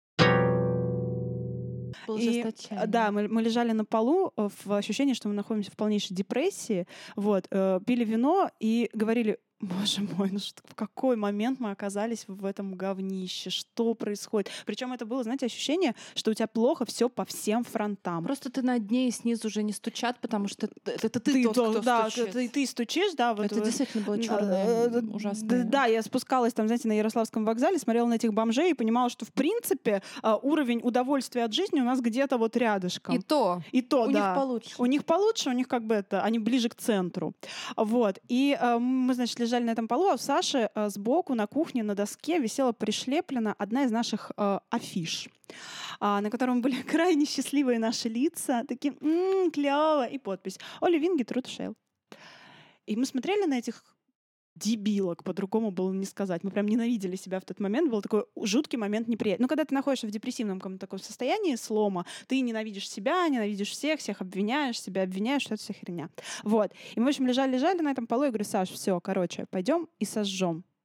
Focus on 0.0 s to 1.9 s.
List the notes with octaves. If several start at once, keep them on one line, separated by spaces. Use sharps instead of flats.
F2 B2 G3 G4 C#5 A#5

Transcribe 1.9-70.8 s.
И, да, мы, мы лежали на полу э, в ощущении, что мы находимся в полнейшей депрессии. Вот, э, пили вино и говорили, Боже мой, ну что, в какой момент мы оказались в этом говнище? Что происходит? Причем это было, знаете, ощущение, что у тебя плохо все по всем фронтам. Просто ты на дне и снизу уже не стучат, потому что это, это ты, тот, то- кто да, стучит. ты, ты стучишь, да, вот это э, действительно было Э, черное, да, ужасное. Да, я спускалась там, знаете, на Ярославском вокзале, смотрела на этих бомжей и понимала, что в принципе а, уровень удовольствия от жизни у нас где-то вот рядышком. И то. И то, У да. них получше. У них получше, у них как бы это, они ближе к центру. Вот. И э, мы, значит, лежали на этом полу, а у Саши э, сбоку на кухне на доске висела пришлеплена одна из наших э, афиш, а, на котором были крайне счастливые наши лица, такие «М, клево, и подпись «Оли Вингет Рут Шейл». И мы смотрели на этих дебилок, по-другому было не сказать. Мы прям ненавидели себя в тот момент. Был такой жуткий момент неприятный. Ну, когда ты находишься в депрессивном каком-то таком состоянии слома, ты ненавидишь себя, ненавидишь всех, всех обвиняешь, себя обвиняешь, что это вся херня. Вот. И мы, в общем, лежали-лежали на этом полу. Я говорю, Саш, все, короче, пойдем и сожжем.